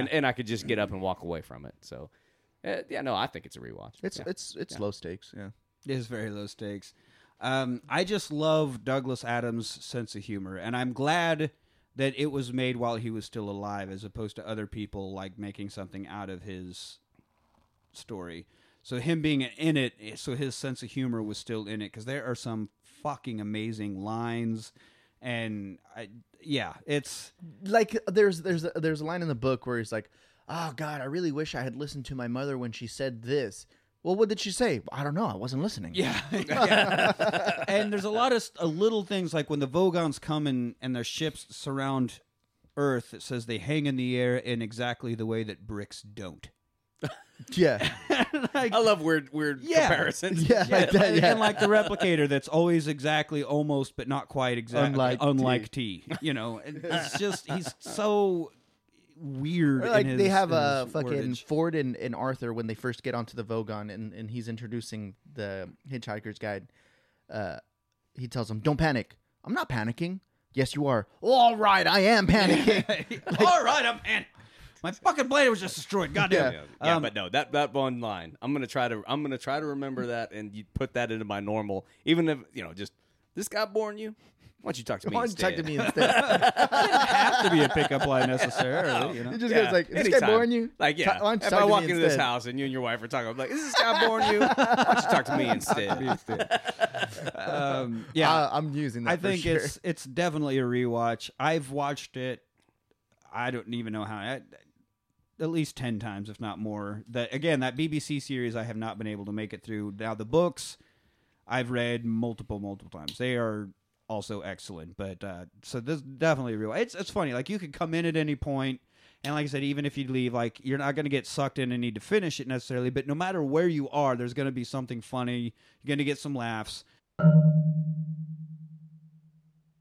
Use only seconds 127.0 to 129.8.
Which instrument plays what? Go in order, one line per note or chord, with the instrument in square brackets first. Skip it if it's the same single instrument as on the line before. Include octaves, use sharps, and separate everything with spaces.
[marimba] D#3 E3